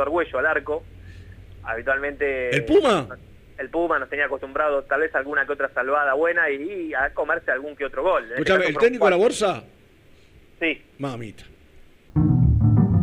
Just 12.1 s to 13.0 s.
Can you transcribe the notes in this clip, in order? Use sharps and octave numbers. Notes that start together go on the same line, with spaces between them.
A1 A#2 D3 D#3
A1 B2
D1
A2 D3
D#3 F#3 G3 A#3
F2 G#2 F3